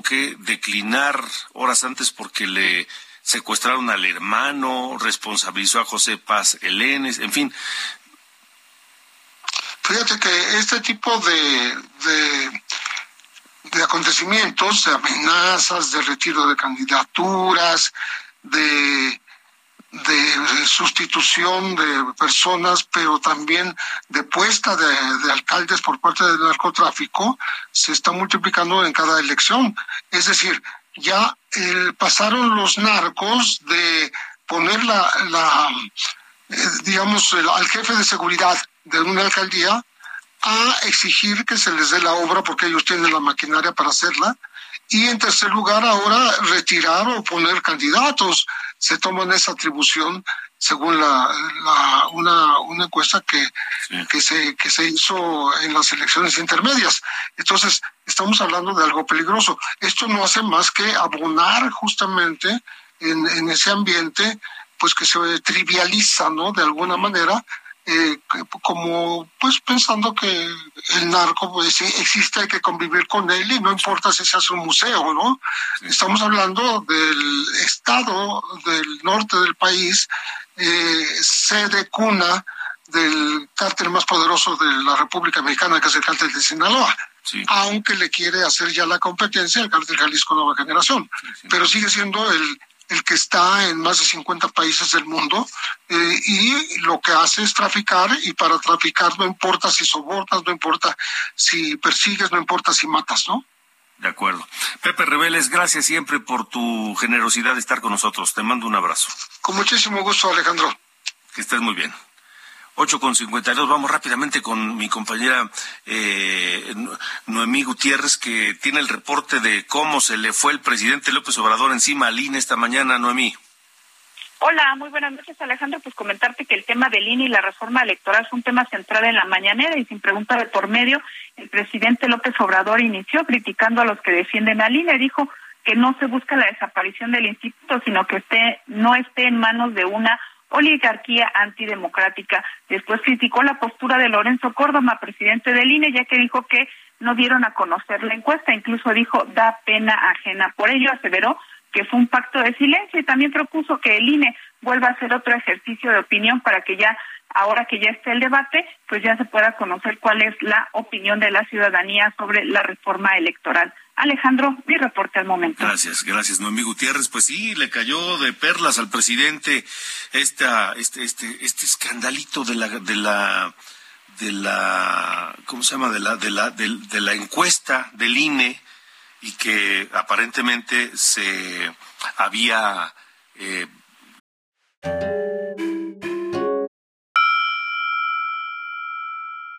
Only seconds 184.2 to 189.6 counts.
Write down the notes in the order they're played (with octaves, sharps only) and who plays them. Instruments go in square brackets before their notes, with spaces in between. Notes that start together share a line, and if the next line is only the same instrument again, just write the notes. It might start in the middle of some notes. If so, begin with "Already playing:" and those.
[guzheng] F2 G5 [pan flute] D5
[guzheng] G3 G#3
[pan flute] E4
[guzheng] E4 [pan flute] F4
[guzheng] G#3 C#4 F#4
[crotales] E6 F6 D7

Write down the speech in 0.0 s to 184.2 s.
que declinar horas antes porque le secuestraron al hermano, responsabilizó a José Paz Elenes, en fin. Fíjate que este tipo de, de, de acontecimientos, de amenazas, de retiro de candidaturas, de de sustitución de personas, pero también de puesta de, alcaldes por parte del narcotráfico, se está multiplicando en cada elección. Es decir, ya eh, pasaron los narcos de poner la, eh, digamos, al jefe de seguridad de una alcaldía a exigir que se les dé la obra porque ellos tienen la maquinaria para hacerla. Y en tercer lugar, ahora retirar o poner candidatos se toman esa atribución según la, la una, una encuesta que, que, se, que se hizo en las elecciones intermedias. Entonces, estamos hablando de algo peligroso. Esto no hace más que abonar justamente en, en ese ambiente, pues que se trivializa, ¿no? De alguna manera, eh, como pues pensando que el narco pues existe, hay que convivir con él y no importa si se hace un museo, ¿no? Estamos hablando del estado del norte del país, eh, sede cuna del cártel más poderoso de la República Mexicana, que es el cártel de Sinaloa. Aunque le quiere hacer ya la competencia el cártel Jalisco Nueva Generación, pero sigue siendo el el que está en más de 50 países del mundo eh, y lo que hace es traficar y para traficar no importa si sobornas, no importa si persigues, no importa si matas, ¿no? De acuerdo. Pepe Rebeles, gracias siempre por tu generosidad de estar con nosotros. Te mando un abrazo. Con muchísimo gusto, Alejandro. Que estés muy bien. 8 con 52. Vamos rápidamente con mi compañera eh, Noemí Gutiérrez, que tiene el reporte de cómo se le fue el presidente López Obrador encima al INE esta mañana. Noemí. Hola, muy buenas noches, Alejandro. Pues comentarte que el tema del INE y la reforma electoral es un tema central en la mañanera y sin pregunta de por medio, el presidente López Obrador inició criticando a los que defienden al INE. Dijo que no se busca la desaparición del instituto, sino que esté, no esté en manos de una oligarquía antidemocrática. Después criticó la postura de Lorenzo Córdoba, presidente del INE, ya que dijo que no dieron a conocer la encuesta, incluso dijo da pena ajena. Por ello aseveró que fue un pacto de silencio y también propuso que el INE vuelva a hacer otro ejercicio de opinión para que ya, ahora que ya esté el debate, pues ya se pueda conocer cuál es la opinión de la ciudadanía sobre la reforma electoral. Alejandro, mi reporte al momento. Gracias, gracias, Noemí Gutiérrez. Pues sí, le cayó de perlas al presidente esta, este, este, este escandalito de la, de la, de la, ¿cómo se llama? De la, de la, de, la encuesta del INE y que aparentemente se había eh,